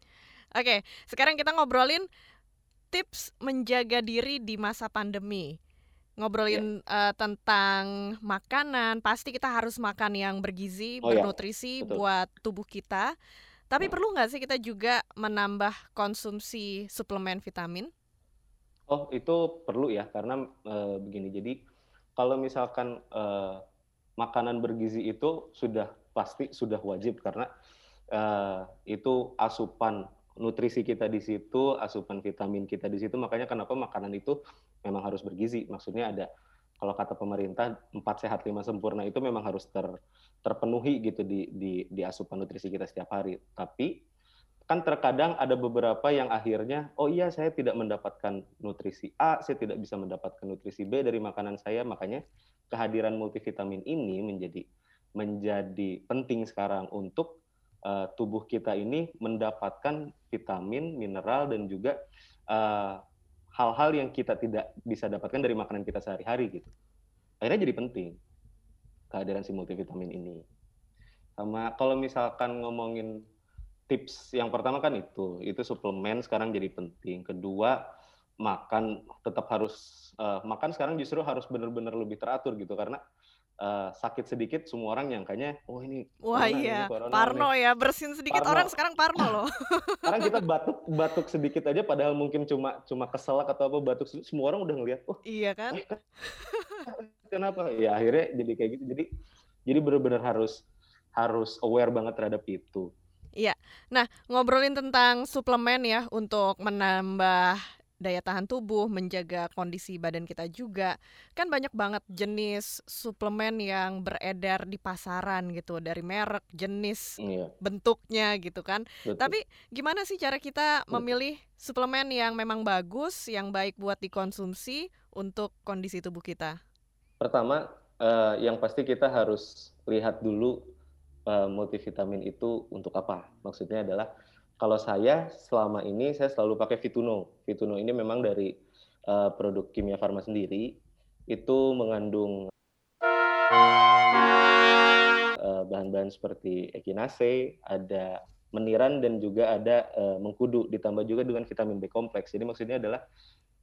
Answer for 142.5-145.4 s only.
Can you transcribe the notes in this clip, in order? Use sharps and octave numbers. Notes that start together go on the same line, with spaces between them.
F4 A#4 E5
A#2 F#5 C6
A#3 C#4 F#4